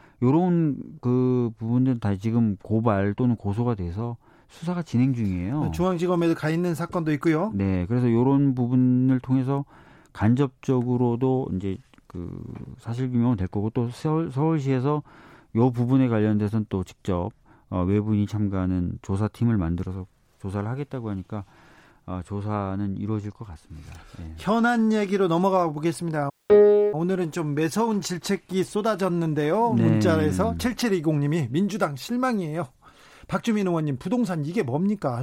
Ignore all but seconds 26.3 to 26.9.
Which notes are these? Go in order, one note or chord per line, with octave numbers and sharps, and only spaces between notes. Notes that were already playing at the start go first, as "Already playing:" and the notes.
G#3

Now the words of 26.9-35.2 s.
오늘은 좀 매서운 질책이 쏟아졌는데요. 네. 문자에서 7720님이 민주당 실망이에요. 박주민 의원님 부동산 이게 뭡니까?